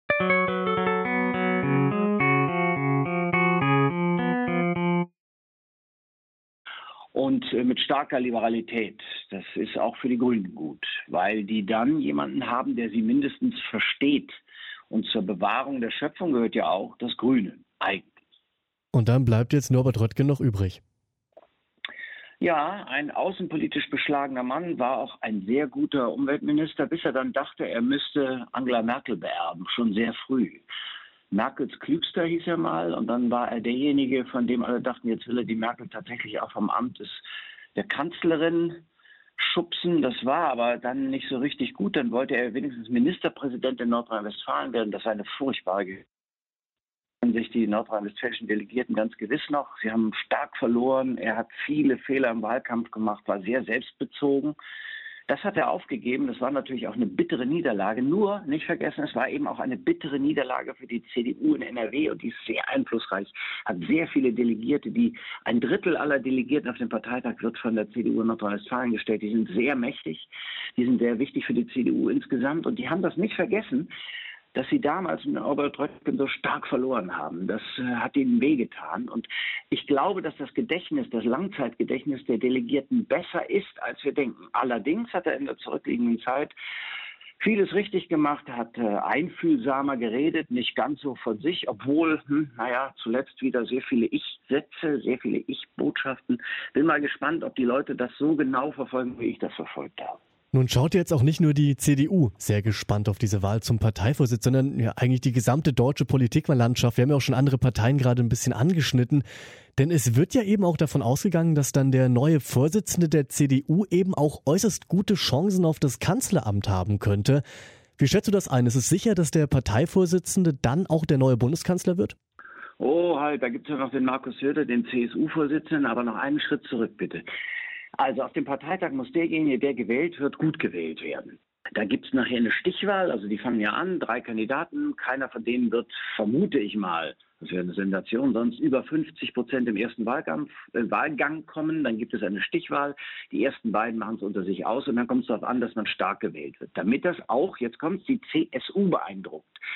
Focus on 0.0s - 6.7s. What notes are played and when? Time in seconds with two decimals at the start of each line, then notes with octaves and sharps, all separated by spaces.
0.10 D5
0.20 F#3
0.30 C#5
0.48 F#3 B4
0.67 A4
0.77 F#3
0.87 A4
1.05 B3
1.34 F#3
1.63 C#3
1.91 G#3
2.20 C#3 F#4
2.48 F3
2.76 C#3
3.06 F3
3.33 F3 F#4
3.61 C#3 G#4
3.90 F3
4.19 B3
4.48 F3
4.76 F3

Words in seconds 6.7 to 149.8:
und äh, mit starker Liberalität. Das ist auch für die Grünen gut, weil die dann jemanden haben, der sie mindestens versteht. Und zur Bewahrung der Schöpfung gehört ja auch das Grüne eigentlich. Und dann bleibt jetzt Norbert Röttgen noch übrig. Ja, ein außenpolitisch beschlagener Mann, war auch ein sehr guter Umweltminister, bis er dann dachte, er müsste Angela Merkel beerben, schon sehr früh. Merkels Klügster hieß er mal und dann war er derjenige, von dem alle dachten, jetzt will er die Merkel tatsächlich auch vom Amt des, der Kanzlerin schubsen. Das war aber dann nicht so richtig gut. Dann wollte er wenigstens Ministerpräsident in Nordrhein-Westfalen werden. Das war eine furchtbare sich die nordrhein-westfälischen Delegierten ganz gewiss noch. Sie haben stark verloren. Er hat viele Fehler im Wahlkampf gemacht, war sehr selbstbezogen. Das hat er aufgegeben. Das war natürlich auch eine bittere Niederlage. Nur, nicht vergessen, es war eben auch eine bittere Niederlage für die CDU in NRW und die ist sehr einflussreich, hat sehr viele Delegierte. Die, ein Drittel aller Delegierten auf dem Parteitag wird von der CDU in Nordrhein-Westfalen gestellt. Die sind sehr mächtig. Die sind sehr wichtig für die CDU insgesamt und die haben das nicht vergessen dass sie damals in Obertröttgen so stark verloren haben. Das äh, hat ihnen wehgetan. Und ich glaube, dass das Gedächtnis, das Langzeitgedächtnis der Delegierten besser ist, als wir denken. Allerdings hat er in der zurückliegenden Zeit vieles richtig gemacht, hat äh, einfühlsamer geredet, nicht ganz so von sich, obwohl, hm, naja, zuletzt wieder sehr viele Ich-Sätze, sehr viele Ich-Botschaften. Bin mal gespannt, ob die Leute das so genau verfolgen, wie ich das verfolgt habe. Nun schaut jetzt auch nicht nur die CDU sehr gespannt auf diese Wahl zum Parteivorsitz, sondern ja eigentlich die gesamte deutsche Politiklandschaft. Wir haben ja auch schon andere Parteien gerade ein bisschen angeschnitten. Denn es wird ja eben auch davon ausgegangen, dass dann der neue Vorsitzende der CDU eben auch äußerst gute Chancen auf das Kanzleramt haben könnte. Wie schätzt du das ein? Ist es sicher, dass der Parteivorsitzende dann auch der neue Bundeskanzler wird? Oh, halt, da gibt es ja noch den Markus Söder, den CSU-Vorsitzenden, aber noch einen Schritt zurück, bitte. Also auf dem Parteitag muss derjenige, der gewählt wird, gut gewählt werden. Da gibt es nachher eine Stichwahl, also die fangen ja an, drei Kandidaten, keiner von denen wird, vermute ich mal, das wäre eine Sensation, sonst über 50 Prozent im ersten Wahlkampf, äh, Wahlgang kommen. Dann gibt es eine Stichwahl. Die ersten beiden machen es unter sich aus und dann kommt es darauf an, dass man stark gewählt wird. Damit das auch, jetzt kommt die CSU beeindruckt,